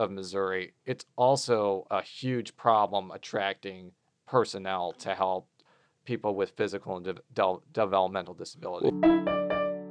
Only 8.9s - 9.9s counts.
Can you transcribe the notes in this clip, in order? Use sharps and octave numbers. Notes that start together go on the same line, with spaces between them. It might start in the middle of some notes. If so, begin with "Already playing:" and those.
Already playing: D3 F#3
E4 E5
D5
D5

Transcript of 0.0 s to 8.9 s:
of Missouri, it's also a huge problem attracting personnel to help people with physical and de- de- developmental disabilities.